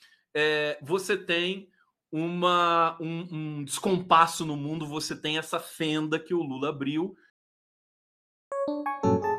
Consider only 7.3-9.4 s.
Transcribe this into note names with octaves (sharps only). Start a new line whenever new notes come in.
C#5
D4
G#5 C#6
G2 A#2 F#3 C#4 A4
G#4 A5